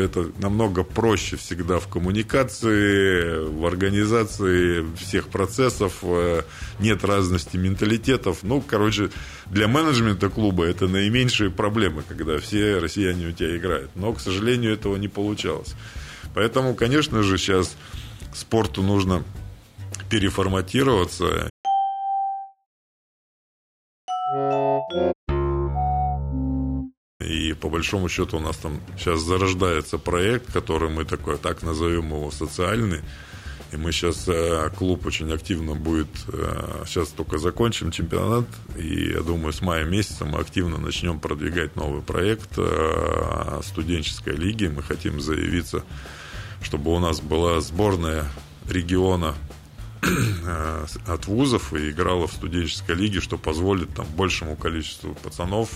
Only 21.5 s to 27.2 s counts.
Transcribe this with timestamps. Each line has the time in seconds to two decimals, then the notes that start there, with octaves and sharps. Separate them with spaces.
21.65 G5
24.08 F#5 E6
24.28 C#3
24.51 E5 F#5 A5
24.90 F2 F3 F#3 F4
25.29 C#2 F4
25.75 F#5
26.31 C4